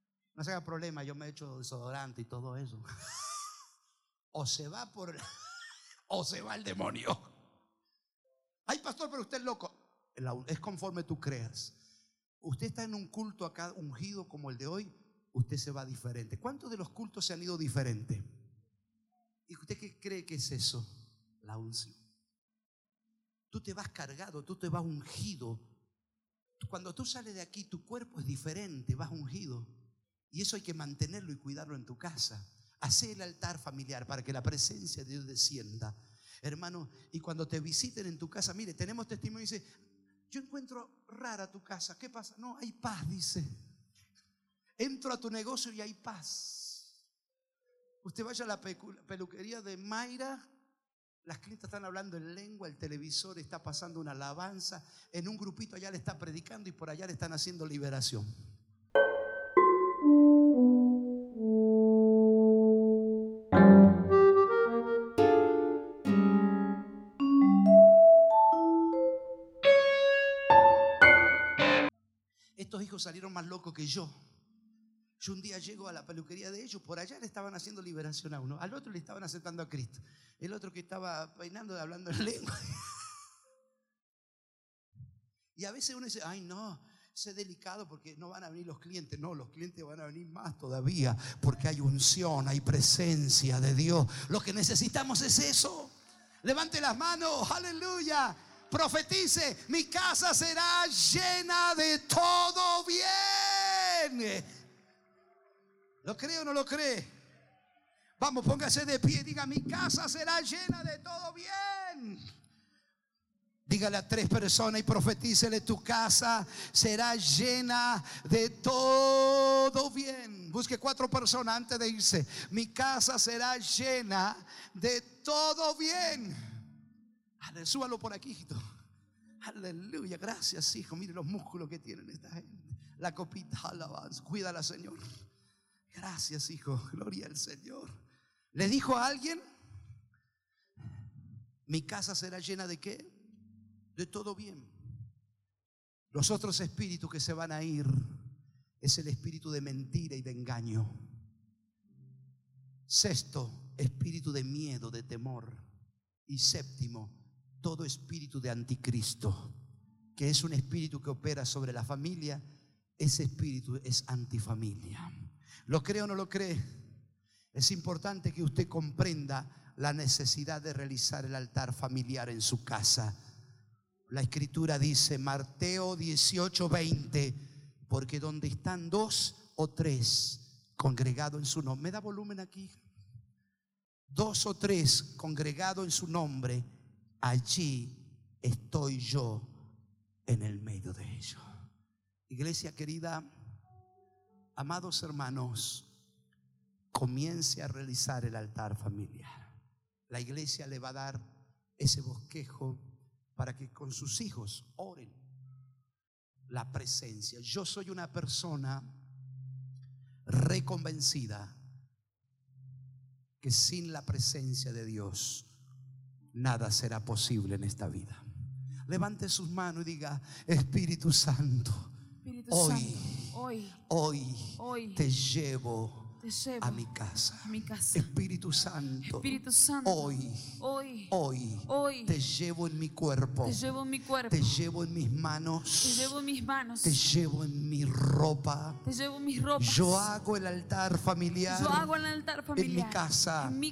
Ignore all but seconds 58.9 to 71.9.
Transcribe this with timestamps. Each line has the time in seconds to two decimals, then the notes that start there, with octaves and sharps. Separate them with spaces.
58.95 C#5
59.57 F#4
60.03 D4
60.54 B3
61.35 A3
63.52 F#2 F3 G3
64.10 G4
64.35 G4
64.49 A#4
64.66 A#3
64.84 A#4
65.18 D4 F4 F#4 G#4 A4
66.05 G3 G#3 C#4
67.20 C#4
67.42 G3
67.66 E5
68.31 A5
68.53 E4
68.93 C5
69.65 C#5
70.50 A5
71.02 F#6 C7 C#7
71.59 D4 C5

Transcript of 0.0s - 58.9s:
No se haga problema, yo me he hecho desodorante y todo eso. O se va por o se va el demonio. Ay, pastor, pero usted es loco. Es conforme tú creas. Usted está en un culto acá ungido como el de hoy, usted se va diferente. ¿Cuántos de los cultos se han ido diferente? ¿Y usted qué cree que es eso? La unción. Tú te vas cargado, tú te vas ungido. Cuando tú sales de aquí, tu cuerpo es diferente, vas ungido. Y eso hay que mantenerlo y cuidarlo en tu casa. Hacer el altar familiar para que la presencia de Dios descienda. Hermano, y cuando te visiten en tu casa, mire, tenemos testimonio dice, yo encuentro rara tu casa. ¿Qué pasa? No, hay paz, dice. Entro a tu negocio y hay paz. Usted vaya a la peluquería de Mayra, las clientas están hablando en lengua, el televisor está pasando una alabanza, en un grupito allá le está predicando y por allá le están haciendo liberación.